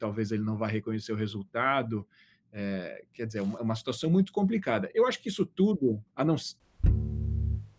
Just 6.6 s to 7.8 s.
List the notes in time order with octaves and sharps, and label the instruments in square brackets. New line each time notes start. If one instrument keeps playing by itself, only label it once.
[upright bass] D2 G#2